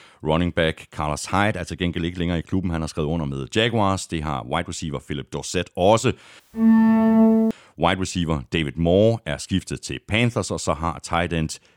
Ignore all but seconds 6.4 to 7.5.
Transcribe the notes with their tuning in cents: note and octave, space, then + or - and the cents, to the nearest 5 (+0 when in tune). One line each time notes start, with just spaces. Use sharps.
A3 +25